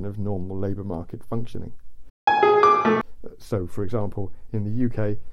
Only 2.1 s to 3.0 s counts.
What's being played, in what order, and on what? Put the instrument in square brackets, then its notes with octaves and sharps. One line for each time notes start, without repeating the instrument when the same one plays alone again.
[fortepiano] G#5
G#4
D6
A3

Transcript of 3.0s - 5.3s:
So, for example, in the UK,